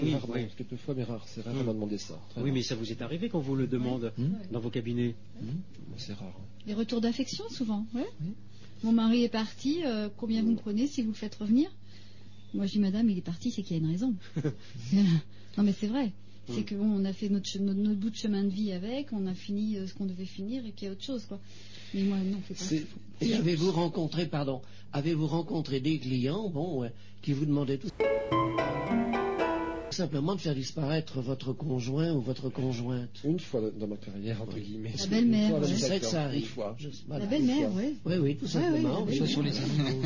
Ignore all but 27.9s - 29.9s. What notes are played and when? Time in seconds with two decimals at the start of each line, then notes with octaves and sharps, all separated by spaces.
28.00 A4 C#5
28.31 B2 E4 C6
28.58 C2 D3 B4 E5 F5 G5
28.86 G3 A#3
29.13 F4 G4 B4 F#5 G5
29.39 E4 A#4 B4 E5 A5 B5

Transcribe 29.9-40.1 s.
simplement de faire disparaître votre conjoint ou votre conjointe? Une fois dans ma carrière, entre guillemets. La belle-mère, Une fois, ouais. Je sais que ça Une arrive. fois. Je- La belle-mère, fois. oui. Oui, oui, tout simplement. oui, oui. Ça sur les animaux